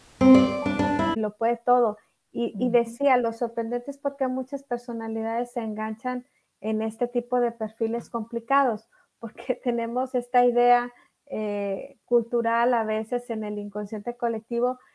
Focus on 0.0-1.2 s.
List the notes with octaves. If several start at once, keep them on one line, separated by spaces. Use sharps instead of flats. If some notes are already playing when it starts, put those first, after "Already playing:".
C4
D5
D4
D4
E4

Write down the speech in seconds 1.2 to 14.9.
lo puede todo. Y, decía, lo sorprendente es porque muchas personalidades se enganchan en este tipo de perfiles complicados, porque tenemos esta idea eh, cultural a veces en el inconsciente colectivo